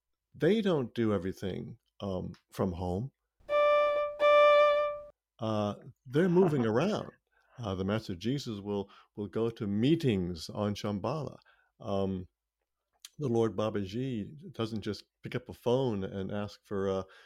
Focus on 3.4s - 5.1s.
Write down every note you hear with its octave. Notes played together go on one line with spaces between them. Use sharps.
D5
D5